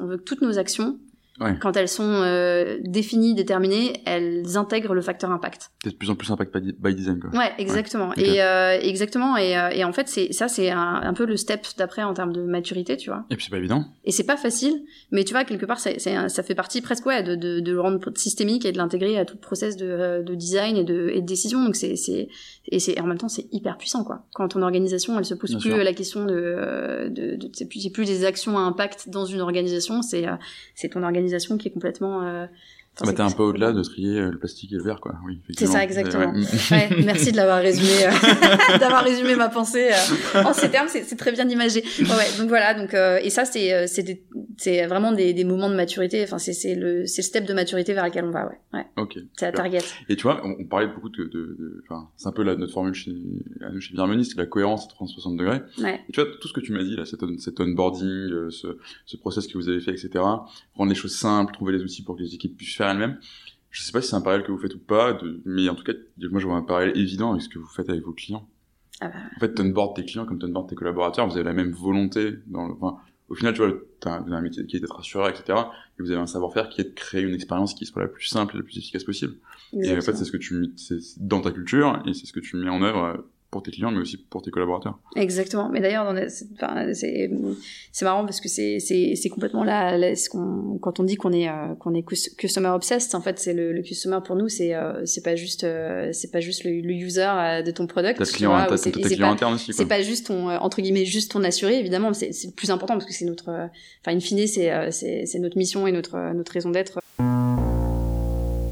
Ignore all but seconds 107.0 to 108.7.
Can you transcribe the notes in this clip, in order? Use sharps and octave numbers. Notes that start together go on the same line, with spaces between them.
B2
A#1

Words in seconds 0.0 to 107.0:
On veut que toutes nos actions quand elles sont euh, définies, déterminées, elles intègrent le facteur impact. C'est de plus en plus impact by design, quoi. Ouais, exactement. Et euh, exactement. Et, euh, et, en fait, c'est ça, c'est un, un, peu le step d'après en termes de maturité, tu vois. Et puis c'est pas évident. Et c'est pas facile, mais tu vois quelque part, c'est, ça fait partie presque ouais de, de, de le rendre systémique et de l'intégrer à tout le process de, de design et de, et de décision. Donc c'est c'est et c'est en même temps c'est hyper puissant quoi. Quand ton organisation, elle se pose plus la question de, de, de c'est plus, plus des actions à impact dans une organisation, c'est c'est ton organisation qui est complètement bah, t'es un peu au-delà de trier euh, le plastique et le verre, quoi. Oui, c'est ça, exactement. Ouais. merci de l'avoir résumé, euh, d'avoir résumé ma pensée euh, en ces termes. C'est très bien imagé. Ouais, ouais, donc voilà. Donc et ça, c'est c'est vraiment des, des moments de maturité. Enfin, c'est c'est le c'est le step de maturité vers lequel on va. Ouais. ouais. Ok. C'est la target. Et tu vois, on, parlait beaucoup de, enfin, c'est un peu la, notre formule chez chez c'est la cohérence à 360 degrés. Ouais. Et tu vois, tout ce que tu m'as dit là, cet, cet onboarding, ce ce process que vous avez fait, etc. Rendre les choses simples, trouver les outils pour que les équipes puissent faire elle-même. Je sais pas si c'est un parallèle que vous faites ou pas, de, mais en tout cas, moi je vois un parallèle évident avec ce que vous faites avec vos clients. Ah bah. En fait, tu onboard tes clients comme tu onboard tes collaborateurs, vous avez la même volonté dans le, enfin, au final, tu vois, tu as un métier qui est d'être assureur, etc. Et vous avez un savoir-faire qui est de créer une expérience qui soit la plus simple et la plus efficace possible. Et en fait, c'est ce que tu mets dans ta culture et c'est ce que tu mets en œuvre pour tes clients, mais aussi pour tes collaborateurs. Exactement. Mais d'ailleurs, c'est marrant parce que c'est complètement là, là ce qu'on quand on dit qu'on est euh, qu'on est customer obsessed, en fait, c'est le, le customer pour nous, c'est euh, c'est pas juste euh, c'est pas juste le, le user de ton product. T'as client, t'as tes clients internes aussi. C'est pas juste ton entre guillemets juste ton assuré, évidemment, c'est le plus important parce que c'est notre enfin in fine c'est c'est notre mission et notre notre raison d'être,